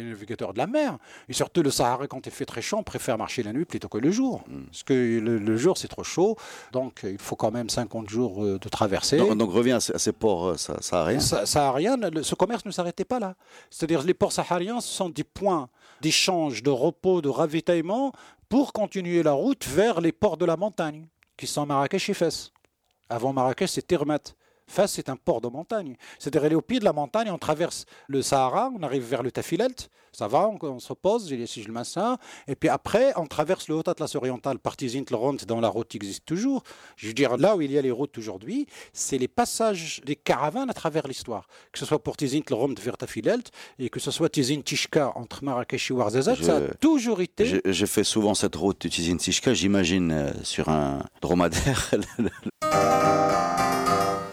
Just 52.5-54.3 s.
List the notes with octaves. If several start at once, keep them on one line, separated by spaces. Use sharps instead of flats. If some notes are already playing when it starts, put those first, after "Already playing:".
D#4
G2 D#3 D4
A#3
C4
G2 D#3
C2 C3 F3
C2 C3 F3 G4
A#4
G2 F3 G#4
A#4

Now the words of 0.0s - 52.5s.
navigateurs de la mer. Et surtout, le Sahara, quand il fait très chaud, on préfère marcher la nuit plutôt que le jour. Hmm. Parce que le, jour, c'est trop chaud. Donc, il faut quand même 50 jours euh, de traversée. Donc, donc reviens à ces, ports euh, sahariens. Sahariens, ce commerce ne s'arrêtait pas là. C'est-à-dire, les ports sahariens, ce sont des points d'échange, de repos, de ravitaillement pour continuer la route vers les ports de la montagne, qui sont Marrakech et Fès. Avant Marrakech, c'est Termet. Fès, c'est un port de montagne. C'est-à-dire, aller au pied de la montagne, on traverse le Sahara, on arrive vers le Tafilelt, ça va, on, se pose, si je le ça, et puis après, on traverse le Haut-Atlas oriental, partie Zintlront, dans la route qui existe toujours. Je veux dire, là où il y a les routes aujourd'hui, c'est les passages des caravanes à travers l'histoire. Que ce soit pour Tlront vers Tafilelt, et que ce soit Tizin Tishka entre Marrakech et Ouarzazate, ça a toujours été. J'ai fait souvent cette route de Tizin Tishka, j'imagine euh, sur un dromadaire